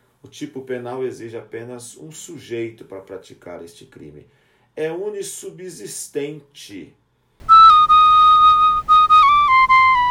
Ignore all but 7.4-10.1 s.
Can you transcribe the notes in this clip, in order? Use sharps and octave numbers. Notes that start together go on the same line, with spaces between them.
E6
D#6
D#6
D#6
D#6
C#6
D6
C6
C6
B5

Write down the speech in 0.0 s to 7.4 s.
o tipo penal exige apenas um sujeito para praticar este crime. É unissubsistente,